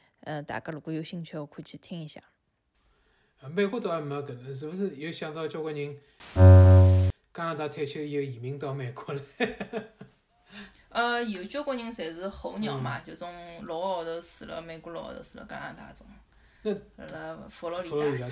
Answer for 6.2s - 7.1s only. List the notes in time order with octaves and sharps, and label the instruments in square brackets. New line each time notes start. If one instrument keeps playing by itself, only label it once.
[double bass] F#2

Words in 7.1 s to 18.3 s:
加拿大退休以后移民到美国来？呃，有交关人侪是候鸟嘛，就种六个号头住了美国，六个号头住了加拿大种。那辣佛罗里达。